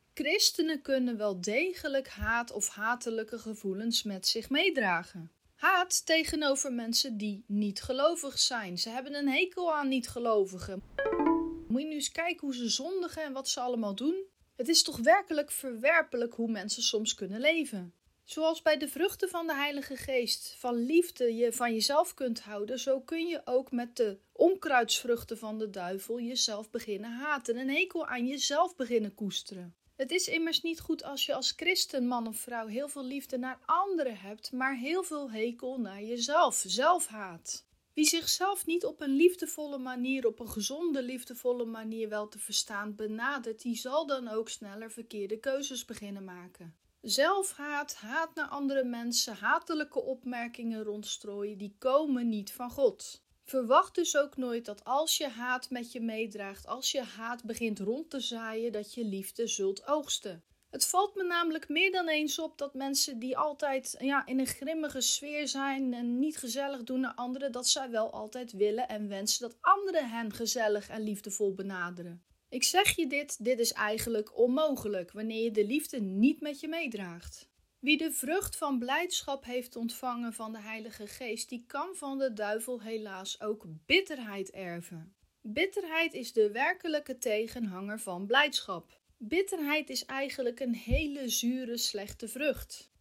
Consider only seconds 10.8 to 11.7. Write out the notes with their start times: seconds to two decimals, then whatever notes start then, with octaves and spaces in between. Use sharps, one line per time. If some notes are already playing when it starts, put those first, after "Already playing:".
10.99 C#5
11.05 A4
11.12 F4
11.19 D4
11.26 E4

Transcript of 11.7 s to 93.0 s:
Moet je nu eens kijken hoe ze zondigen en wat ze allemaal doen? Het is toch werkelijk verwerpelijk hoe mensen soms kunnen leven. Zoals bij de vruchten van de Heilige Geest van liefde je van jezelf kunt houden, zo kun je ook met de onkruidsvruchten van de duivel jezelf beginnen haten en hekel aan jezelf beginnen koesteren. Het is immers niet goed als je als christen, man of vrouw, heel veel liefde naar anderen hebt, maar heel veel hekel naar jezelf, zelfhaat. Wie zichzelf niet op een liefdevolle manier, op een gezonde, liefdevolle manier wel te verstaan benadert, die zal dan ook sneller verkeerde keuzes beginnen maken. Zelfhaat, haat naar andere mensen, hatelijke opmerkingen rondstrooien, die komen niet van God. Verwacht dus ook nooit dat als je haat met je meedraagt, als je haat begint rond te zaaien, dat je liefde zult oogsten. Het valt me namelijk meer dan eens op dat mensen die altijd ja, in een grimmige sfeer zijn en niet gezellig doen naar anderen, dat zij wel altijd willen en wensen dat anderen hen gezellig en liefdevol benaderen. Ik zeg je dit, dit is eigenlijk onmogelijk wanneer je de liefde niet met je meedraagt. Wie de vrucht van blijdschap heeft ontvangen van de Heilige Geest, die kan van de duivel helaas ook bitterheid erven. Bitterheid is de werkelijke tegenhanger van blijdschap. Bitterheid is eigenlijk een hele zure, slechte vrucht.